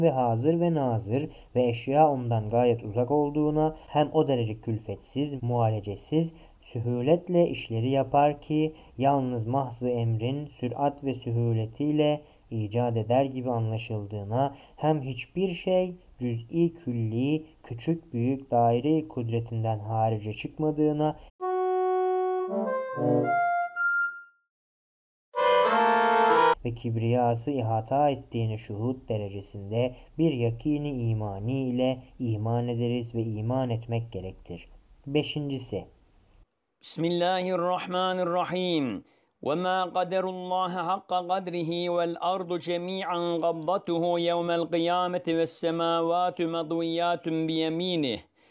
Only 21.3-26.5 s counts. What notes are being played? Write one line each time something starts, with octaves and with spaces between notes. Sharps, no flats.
F#4
G3 A3
C5
B2 D3
F5
F6
B4 C5 D5
A3 A#3 A4
E3 A#4 B4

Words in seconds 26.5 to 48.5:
ve kibriyası ihata ettiğini şuhud derecesinde bir yakini imani ile iman ederiz ve iman etmek gerektir. Beşincisi Bismillahirrahmanirrahim. وما قدر الله حق قدره والأرض جميعا قبضته يوم القيامة والسماوات مضويات بيمينه